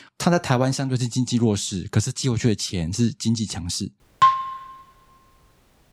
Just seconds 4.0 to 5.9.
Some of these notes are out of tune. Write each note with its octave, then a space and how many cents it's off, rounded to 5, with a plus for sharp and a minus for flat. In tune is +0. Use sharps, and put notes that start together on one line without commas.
C6 +20